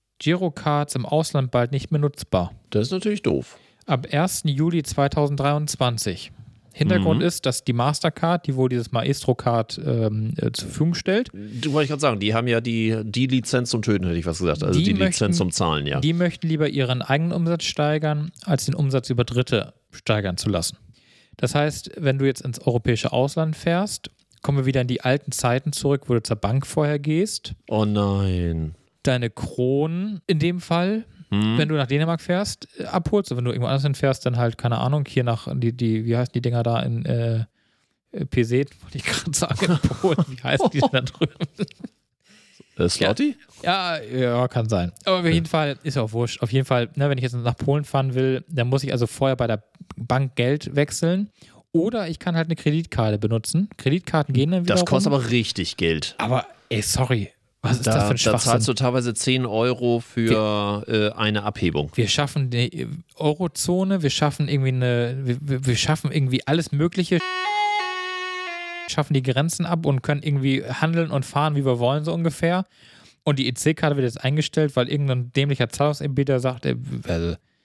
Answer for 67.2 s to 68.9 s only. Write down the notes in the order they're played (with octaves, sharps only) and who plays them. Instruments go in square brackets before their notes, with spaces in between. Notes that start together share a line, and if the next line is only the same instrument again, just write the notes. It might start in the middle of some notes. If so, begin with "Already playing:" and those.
Already playing: [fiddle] F#4
G#4
F#4
F4